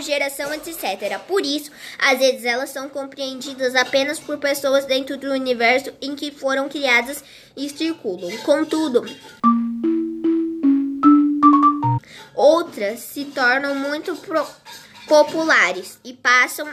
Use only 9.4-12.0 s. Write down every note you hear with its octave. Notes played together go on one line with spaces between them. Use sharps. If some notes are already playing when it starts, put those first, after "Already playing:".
A#3 D6
E4
E4
C#4
D4 E6
D4 D6
C#6
D6
B2 A#5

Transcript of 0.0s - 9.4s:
geração, etc. Por isso, às vezes elas são compreendidas apenas por pessoas dentro do universo em que foram criadas e circulam. Contudo,